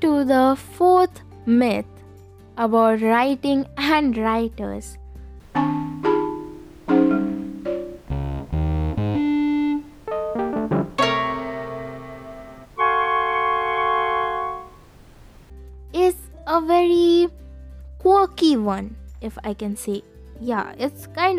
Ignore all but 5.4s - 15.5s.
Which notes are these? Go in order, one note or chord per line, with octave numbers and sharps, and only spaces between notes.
D#3 C4 D4 G#5 A5 C#6
D#4 F4 G4 G#4 A5 B5
F#3 C#4 D#4 G#4 C5 F#5
G3
F4 C#5 D5
C#2
D#2
G#2
D4
A4 D#5
A#3 G4
A3 D4
D3 F3 G3 C#4 E4
C3 A3 A#4 C#5
F#4 A4 F5 G#5 C6 C#6